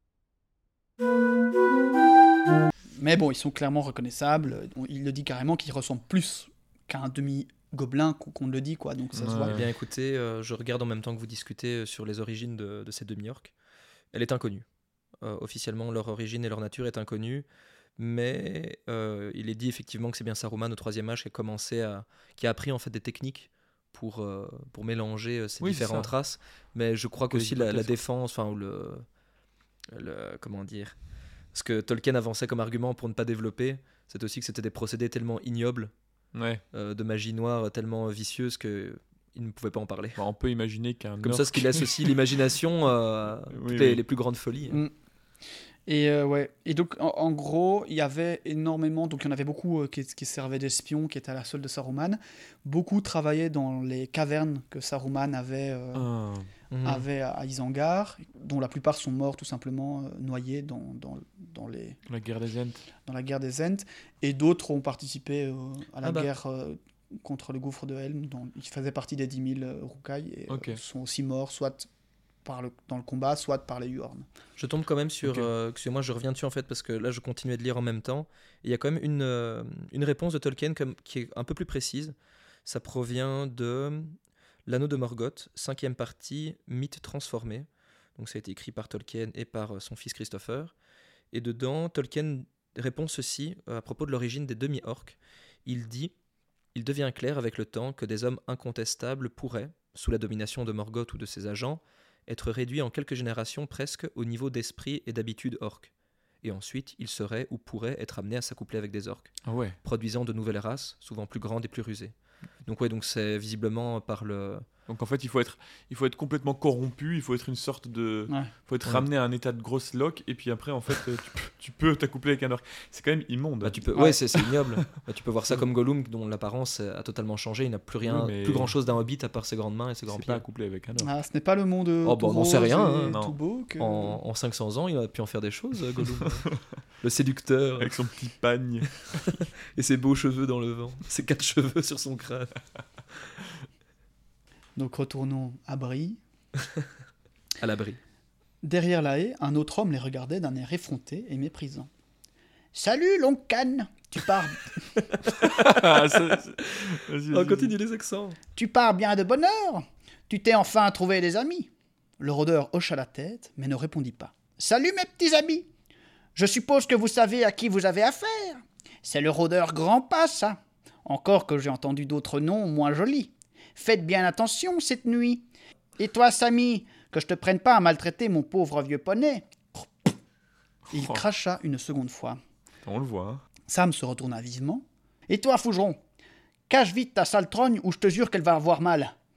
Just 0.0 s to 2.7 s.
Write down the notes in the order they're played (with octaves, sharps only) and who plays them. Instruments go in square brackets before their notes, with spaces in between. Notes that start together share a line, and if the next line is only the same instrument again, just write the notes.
[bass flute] A#3 [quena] B4
[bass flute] F#4 [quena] B4
[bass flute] C4
[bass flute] E4 [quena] G5
[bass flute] D#3 [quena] F4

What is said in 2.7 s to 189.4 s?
Mais bon, ils sont clairement reconnaissables. On- Il le dit carrément qu'ils ressemblent plus qu'à un demi-gobelin qu'on qu'on le dit, quoi. Donc ça se voit. Eh bien écoutez, euh, je regarde en même temps que vous discutez euh, sur les origines de, de ces demi-orques. Elle est inconnue. Euh, officiellement, leur origine et leur nature est inconnue. Mais euh, il est dit effectivement que c'est bien Saruman au troisième âge qui a commencé à, qui a appris en fait des techniques pour, euh, pour mélanger ces Oui, différentes races. Mais je crois Que qu'aussi les la, la défense, enfin ou le, le comment dire, ce que Tolkien avançait comme argument pour ne pas développer, c'est aussi que c'était des procédés tellement ignobles Ouais. euh, de magie noire, tellement vicieuse que il ne pouvait pas en parler. Bah, on peut imaginer qu'un Comme ça, ce qui laisse aussi l'imagination euh, Oui, toutes les, oui. les plus grandes folies. Mm. Et euh, ouais. Et donc en, en gros, il y avait énormément. Donc il y en avait beaucoup euh, qui, qui servaient d'espions, qui étaient à la solde de Saruman. Beaucoup travaillaient dans les cavernes que Saruman avait. euh, Ah. Mhm. avait à Isengard, dont la plupart sont morts tout simplement euh, noyés dans, dans, dans, les, La guerre des Ents. dans la guerre des Ents, et d'autres ont participé euh, à la Ah bah. guerre euh, contre le gouffre de Helm, dont ils faisaient partie des 10 000 euh, Uruk-hai, et euh, sont aussi morts soit par le, dans le combat, soit par les Huorn. Je tombe quand même sur. Ok. euh, Excusez-moi, je reviens dessus en fait parce que là, je continuais de lire en même temps. Et il y a quand même une, euh, une réponse de Tolkien comme, qui est un peu plus précise. Ça provient de L'Anneau de Morgoth, cinquième partie, mythe transformé. Donc ça a été écrit par Tolkien et par euh, son fils Christopher. Et dedans, Tolkien répond ceci euh, à propos de l'origine des demi-orques. Il dit Il devient clair avec le temps que des hommes incontestables pourraient, sous la domination de Morgoth ou de ses agents, être réduits en quelques générations presque au niveau d'esprit et d'habitude orques. Et ensuite, ils seraient ou pourraient être amenés à s'accoupler avec des orques, Ah ouais. produisant de nouvelles races, souvent plus grandes et plus rusées. Donc ouais, donc c'est visiblement par le... Donc en fait, il faut être, il faut être complètement corrompu, il faut être une sorte de, Ouais. faut être Ouais. ramené à un état de grosse loque, et puis après, en fait, euh, tu, peux- tu peux t'accoupler avec un orc. C'est quand même immonde. Bah, tu peux... Ouais. Ouais, c'est c'est ignoble. Bah, tu peux voir ça comme Gollum, dont l'apparence a totalement changé. Il n'a plus rien, Oui, mais- plus grand-chose d'un hobbit à part ses grandes mains et ses grands c'est pieds. pas accoupler avec un orc. Ah, ce n'est pas le monde euh, Oh, tout bah, on n'en sait rien, hein, non. tout beau que... En, en 500 ans, il a pu en faire des choses, euh, Gollum. le séducteur Avec son petit pagne. et ses beaux cheveux dans le vent. Ses quatre cheveux sur son crâne. Donc retournons à Brie. À l'abri. Derrière la haie, un autre homme les regardait d'un air effronté et méprisant. Salut, l'oncle Cannes tu pars, Ah, ça, c'est- vas-y, On vas-y. continue les accents. tu pars bien de bonne heure Tu t'es enfin trouvé des amis Le rôdeur hocha la tête, mais ne répondit pas. Salut, mes petits amis Je suppose que vous savez à qui vous avez affaire. C'est le rôdeur Grand Pas, ça. Encore que j'ai entendu d'autres noms moins jolis. Faites bien attention cette nuit. Et toi, Samy, que je te prenne pas à maltraiter mon pauvre vieux poney. Il Oh. cracha une seconde fois. On le voit. Sam se retourna vivement. Et toi, Fougeron Cache vite ta sale trogne ou je te jure qu'elle va avoir mal.